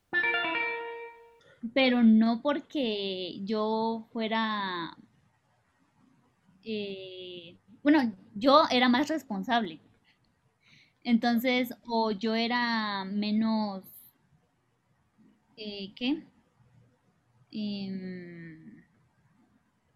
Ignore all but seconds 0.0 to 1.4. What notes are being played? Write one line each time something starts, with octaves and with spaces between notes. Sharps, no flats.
F4
A#4
F5
E4
A#4